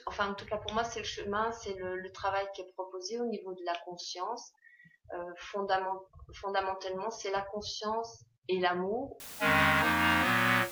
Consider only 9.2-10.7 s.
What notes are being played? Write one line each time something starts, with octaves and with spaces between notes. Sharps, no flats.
F2 D#3 G#3 C#4
F2 F3 A#3 D#4
A#2 F#3 B3